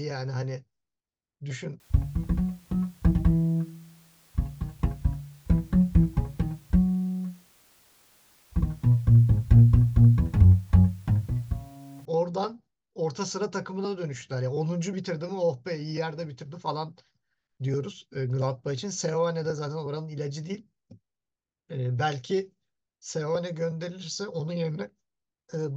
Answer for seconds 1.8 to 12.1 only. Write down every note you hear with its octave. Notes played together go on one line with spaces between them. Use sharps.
C#3
E3
E3
F#3
F#3
E3
D#3
E3
C#3
D#3
C#3
C#3
E3
F#3
E3
C#3
D#3
F#3
E3
D#3
B2
A#2
G#2
A#2
B2
A#2
E2
G#2
F#2
F#2
G#2
B2
C#3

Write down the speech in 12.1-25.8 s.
oradan orta sıra takımına dönüştüler. Yani 10. bitirdi mi oh be iyi yerde bitirdi falan diyoruz e, Gladbach için. Seoane de zaten oranın ilacı değil. E, belki Seoane gönderilirse onun yerine e,